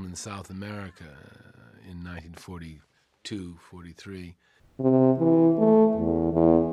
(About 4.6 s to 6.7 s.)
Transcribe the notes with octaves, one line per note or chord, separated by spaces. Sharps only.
C3
E3
A3
E2
E2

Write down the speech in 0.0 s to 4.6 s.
in South America uh, in 1942 43,